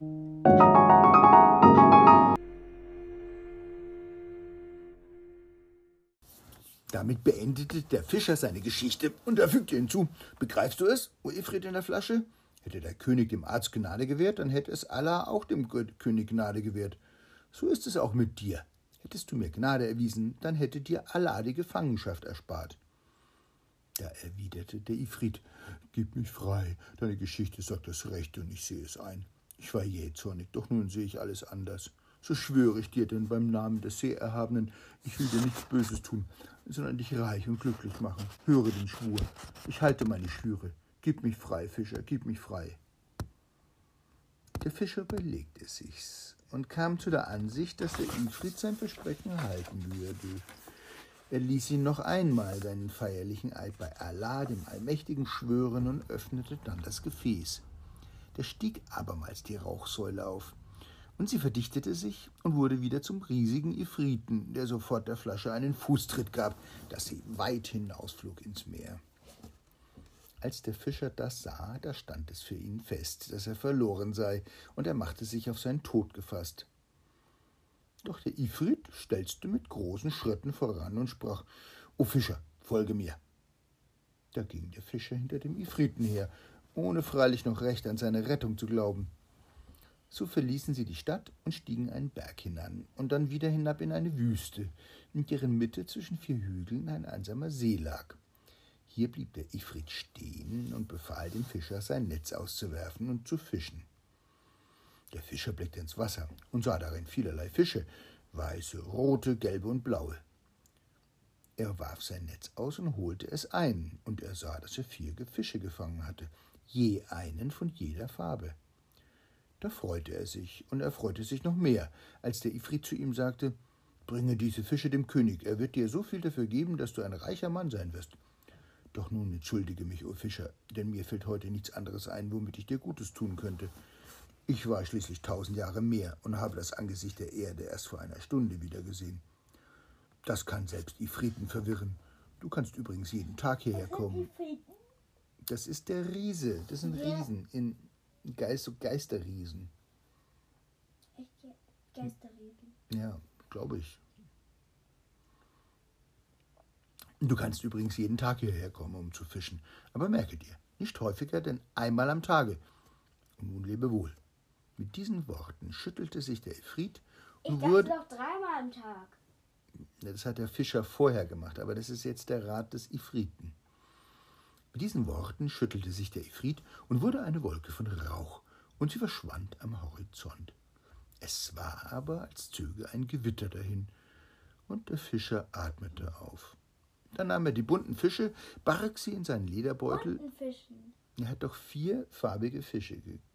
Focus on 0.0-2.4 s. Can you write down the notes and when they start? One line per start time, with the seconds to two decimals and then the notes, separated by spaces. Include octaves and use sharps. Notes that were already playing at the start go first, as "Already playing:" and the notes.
Already playing: D#3
0.45 A#1 G#2 D#3 F#3 C#5 F#5
0.60 A#5 D#6
0.75 G#5 C#6
0.89 F#5 A#5
1.04 C#6
1.14 D#6
1.23 G#5 C#6
1.33 F#5 A#5
1.62 G#1 F#2 C#3 A#3 A#5 D#6
1.77 G#5 C#6
1.92 G#5 C#6
2.07 A#5 D#6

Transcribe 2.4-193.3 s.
Damit beendete der Fischer seine Geschichte und er fügte hinzu: Begreifst du es, o Ifrit in der Flasche? Hätte der König dem Arzt Gnade gewährt, dann hätte es Allah auch dem König Gnade gewährt. So ist es auch mit dir. Hättest du mir Gnade erwiesen, dann hätte dir Allah die Gefangenschaft erspart. Da erwiderte der Ifrit: Gib mich frei, deine Geschichte sagt das Rechte und ich sehe es ein. Ich war jähzornig, doch nun sehe ich alles anders. So schwöre ich dir denn beim Namen des sehr Erhabenen, ich will dir nichts Böses tun, sondern dich reich und glücklich machen. Höre den Schwur. Ich halte meine Schwüre. Gib mich frei, Fischer, gib mich frei. Der Fischer überlegte sich's und kam zu der Ansicht, dass der Ifrit sein Versprechen halten würde. Er ließ ihn noch einmal seinen feierlichen Eid bei Allah, dem Allmächtigen, schwören und öffnete dann das Gefäß. Da stieg abermals die Rauchsäule auf, und sie verdichtete sich und wurde wieder zum riesigen Ifriten, der sofort der Flasche einen Fußtritt gab, dass sie weit hinausflog ins Meer. Als der Fischer das sah, da stand es für ihn fest, dass er verloren sei, und er machte sich auf seinen Tod gefasst. Doch der Ifrit stelzte mit großen Schritten voran und sprach: O Fischer, folge mir. Da ging der Fischer hinter dem Ifriten her, ohne freilich noch recht an seine Rettung zu glauben. So verließen sie die Stadt und stiegen einen Berg hinan und dann wieder hinab in eine Wüste, in deren Mitte zwischen vier Hügeln ein einsamer See lag. Hier blieb der Ifrit stehen und befahl dem Fischer, sein Netz auszuwerfen und zu fischen. Der Fischer blickte ins Wasser und sah darin vielerlei Fische, weiße, rote, gelbe und blaue. Er warf sein Netz aus und holte es ein, und er sah, dass er vier Fische gefangen hatte, je einen von jeder Farbe. Da freute er sich, und er freute sich noch mehr, als der Ifrit zu ihm sagte Bringe diese Fische dem König, er wird dir so viel dafür geben, dass du ein reicher Mann sein wirst. Doch nun entschuldige mich, o Fischer, denn mir fällt heute nichts anderes ein, womit ich dir Gutes tun könnte. Ich war schließlich tausend Jahre mehr und habe das Angesicht der Erde erst vor einer Stunde wiedergesehen. Das kann selbst Ifriten verwirren. Du kannst übrigens jeden Tag hierher kommen. Das ist der Riese. Das sind Riesen. In Geist, so Geisterriesen. Echt? Geisterriesen? Ja, glaube ich. Du kannst übrigens jeden Tag hierher kommen, um zu fischen. Aber merke dir, nicht häufiger, denn einmal am Tage. Und nun lebe wohl. Mit diesen Worten schüttelte sich der Efrit und ich wurde. doch dreimal am Tag. Das hat der Fischer vorher gemacht, aber das ist jetzt der Rat des Ifriten. Mit diesen Worten schüttelte sich der Ifrit und wurde eine Wolke von Rauch, und sie verschwand am Horizont. Es war aber, als zöge ein Gewitter dahin, und der Fischer atmete auf. Dann nahm er die bunten Fische, barg sie in seinen Lederbeutel. Bunten Fischen. Er hat doch vier farbige Fische ge